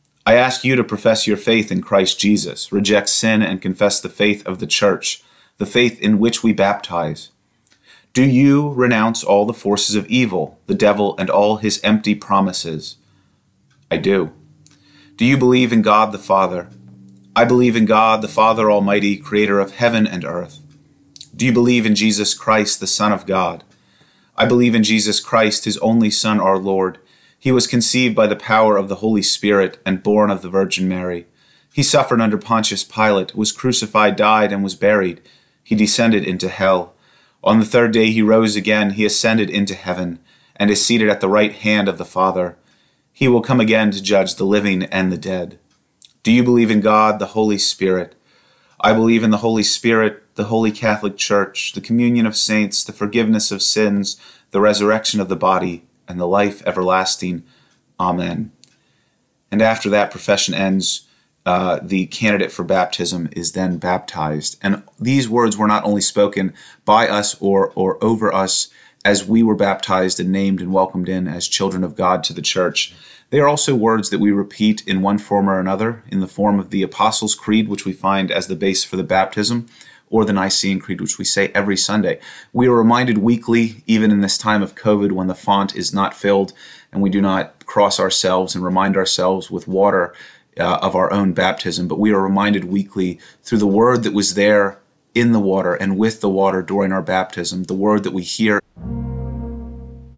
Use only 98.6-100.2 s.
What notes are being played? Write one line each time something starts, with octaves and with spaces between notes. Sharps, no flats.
C2 A#3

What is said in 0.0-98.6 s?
I ask you to profess your faith in Christ Jesus, reject sin, and confess the faith of the church, the faith in which we baptize. Do you renounce all the forces of evil, the devil, and all his empty promises? I do. Do you believe in God the Father? I believe in God the Father Almighty, creator of heaven and earth. Do you believe in Jesus Christ, the Son of God? I believe in Jesus Christ, his only Son, our Lord he was conceived by the power of the Holy Spirit and born of the Virgin Mary. He suffered under Pontius Pilate, was crucified, died, and was buried. He descended into hell. On the third day he rose again, he ascended into heaven, and is seated at the right hand of the Father. He will come again to judge the living and the dead. Do you believe in God, the Holy Spirit? I believe in the Holy Spirit, the Holy Catholic Church, the communion of saints, the forgiveness of sins, the resurrection of the body, and the life everlasting. Amen. And after that profession ends, uh, the candidate for baptism is then baptized. And these words were not only spoken by us or, or over us as we were baptized and named and welcomed in as children of God to the church. They are also words that we repeat in one form or another in the form of the Apostles' Creed, which we find as the base for the baptism, or the Nicene Creed, which we say every Sunday. We are reminded weekly, even in this time of COVID when the font is not filled and we do not cross ourselves and remind ourselves with water uh, of our own baptism, but we are reminded weekly through the word that was there in the water and with the water during our baptism, the word that we hear